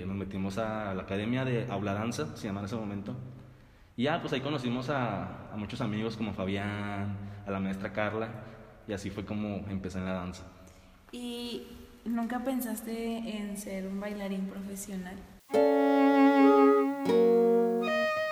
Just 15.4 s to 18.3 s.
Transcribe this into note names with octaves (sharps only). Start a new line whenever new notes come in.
C#4 A4 D5 F5
G#4
F#3 A#3 A#4
D#5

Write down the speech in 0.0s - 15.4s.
nos metimos a la academia de Aula Danza, se llama en ese momento. Y ya, pues ahí conocimos a, a muchos amigos como Fabián, a la maestra Carla, y así fue como empecé en la danza. ¿Y nunca pensaste en ser un bailarín profesional?